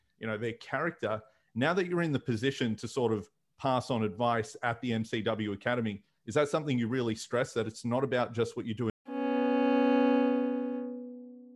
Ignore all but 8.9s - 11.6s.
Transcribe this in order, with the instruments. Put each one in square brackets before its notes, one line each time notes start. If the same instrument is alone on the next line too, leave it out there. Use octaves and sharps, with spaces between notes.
[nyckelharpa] B3 C#4